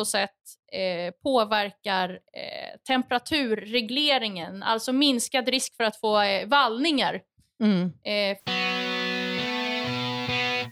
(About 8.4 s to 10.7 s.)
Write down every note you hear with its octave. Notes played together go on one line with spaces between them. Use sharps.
F#3 B3
A3
B2
B2 B3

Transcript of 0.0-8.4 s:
sett eh, påverkar eh, temperaturregleringen, alltså minskad risk för att få eh, vallningar Mm. Eh,